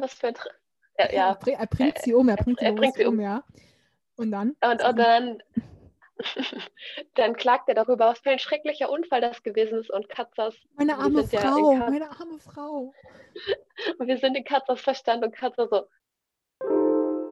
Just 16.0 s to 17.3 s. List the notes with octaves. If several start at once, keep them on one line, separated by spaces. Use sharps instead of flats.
D#4 F4 G4 A4 C5